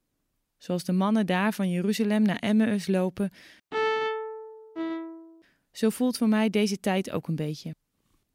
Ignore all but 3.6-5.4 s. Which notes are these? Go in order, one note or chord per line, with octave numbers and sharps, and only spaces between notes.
A4
E4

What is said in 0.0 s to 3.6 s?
Zoals de mannen daar van Jeruzalem naar Emmaus lopen,